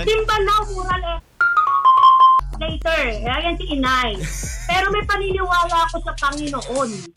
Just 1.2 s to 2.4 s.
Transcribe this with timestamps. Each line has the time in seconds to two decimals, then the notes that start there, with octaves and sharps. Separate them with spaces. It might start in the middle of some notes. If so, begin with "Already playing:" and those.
1.41 F6
1.57 D#6
1.67 C#6
1.85 C6
1.97 C#6
2.03 C6
2.20 C6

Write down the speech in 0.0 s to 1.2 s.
Simba now, moral